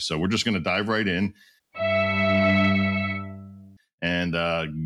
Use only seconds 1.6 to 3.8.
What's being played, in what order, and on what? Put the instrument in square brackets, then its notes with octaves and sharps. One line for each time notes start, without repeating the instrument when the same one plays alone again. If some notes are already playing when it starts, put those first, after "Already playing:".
[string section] G2 E5 C#7